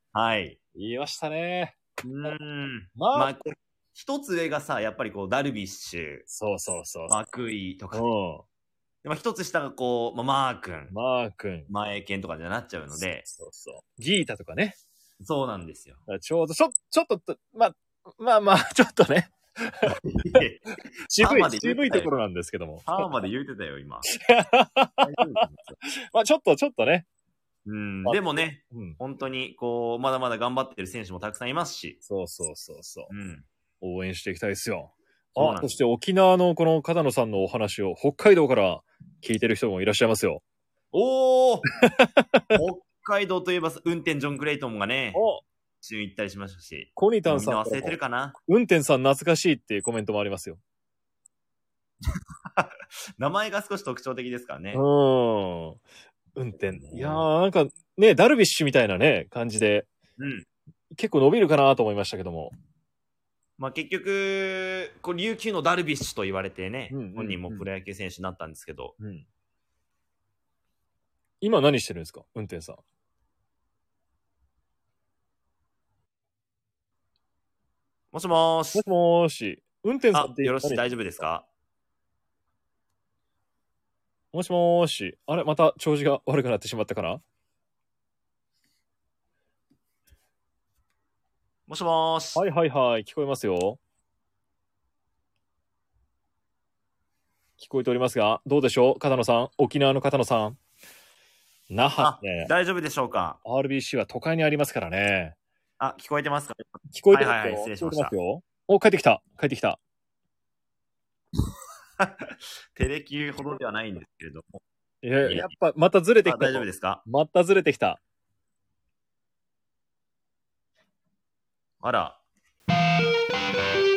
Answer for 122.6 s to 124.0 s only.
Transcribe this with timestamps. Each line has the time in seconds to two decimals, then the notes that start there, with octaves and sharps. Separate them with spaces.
122.69 E3 F5
122.99 A#4
123.30 B4 G5
123.54 B4 D5
123.74 G4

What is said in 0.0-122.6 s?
はい。言いましたね。うーん。まあ、まあ、これ一つ上がさ、やっぱりこう、ダルビッシュ、そうそうそう。マクイとか、うでまあ、一つ下がこう、まあ、マー君ん。、マー君。前剣とかになっちゃうので、そうそう。ギータとかね。そうなんですよ。ちょうど、ちょ、ちょっと、まあ、まあまあ、 ちょっとね、渋い渋いところなんですけども。パーまで言うてたよ、今。まあ、ちょっと、ちょっとね。うん、でもね、うん。本当に、こう、まだまだ頑張ってる選手もたくさんいますし、そうそうそうそう。うん。応援していきたいですよ。あ、そして沖縄のこの片野さんのお話を北海道から聞いてる人もいらっしゃいますよ。おー北海道といえば、運転ジョン・クレイトンがね、お一緒に行ったりしましたし、コニタみンさん忘れてるかな？運転さん懐かしいっていうコメントもありますよ。名前が少し特徴的ですからねう。ん。運転。いやー、なんかね、ダルビッシュみたいなね、感じで、うん。結構伸びるかなと思いましたけども。まあ結局、こう琉球のダルビッシュと言われてね、うんうんうん本人もプロ野球選手になったんですけど、うん。今何してるんですか？運転さん。もしもーしもし。もーし。運転さんっ、てあよろしい、何大丈夫ですか？もしもーし。あれ？また調子が悪くなってしまったかな？もしもーし。はいはいはい。聞こえますよ。聞こえておりますが、どうでしょう？片野さん。沖縄の片野さん。那覇ね。大丈夫でしょうか？RBC は都会にありますからね。あ、聞こえてますか？聞こえてますよ。はいはい失礼しました。お、帰ってきた。帰ってきた。テレキューほどではないんですけれども。いや、いややっぱ、またずれてきた。あ大丈夫ですか？またずれてきた。あら、